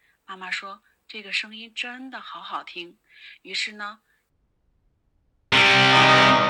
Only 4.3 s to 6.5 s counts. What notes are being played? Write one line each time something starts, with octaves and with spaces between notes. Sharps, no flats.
C3 G3
E2 D#4